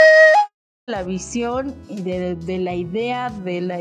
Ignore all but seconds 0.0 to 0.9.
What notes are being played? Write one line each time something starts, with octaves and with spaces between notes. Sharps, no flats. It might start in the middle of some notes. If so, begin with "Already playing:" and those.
Already playing: D#5
G#5